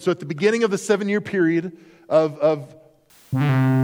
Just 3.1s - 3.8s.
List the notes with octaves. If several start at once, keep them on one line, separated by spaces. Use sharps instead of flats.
C3
D3
C3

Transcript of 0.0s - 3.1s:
So at the beginning of the seven year period of, of